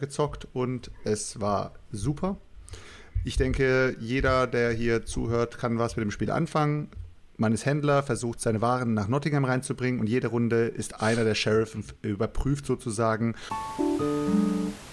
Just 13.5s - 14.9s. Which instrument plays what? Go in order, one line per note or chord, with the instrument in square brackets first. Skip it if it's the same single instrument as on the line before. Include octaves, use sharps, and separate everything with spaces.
[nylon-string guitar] A5 [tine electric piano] C#6
[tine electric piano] D4 E4 F#4
[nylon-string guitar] D3 [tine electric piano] D4 A4 D#6
[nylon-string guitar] F#3 G#3